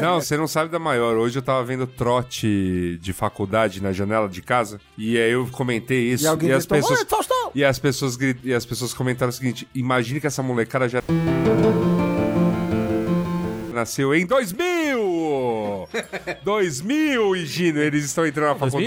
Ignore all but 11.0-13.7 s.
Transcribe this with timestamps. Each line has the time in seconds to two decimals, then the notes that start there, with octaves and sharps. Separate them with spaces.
11.09 E3
11.27 C3
11.45 A#2 A3
11.58 G3
11.63 F3 A3
11.82 F3
11.99 A#2 D4
12.17 A2
12.35 F3
12.53 F3
12.71 A2
12.89 A2
13.07 F3
13.25 F3
13.43 A2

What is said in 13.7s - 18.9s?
nasceu em 2000. 2000, Higino, eles estão entrando na 2000?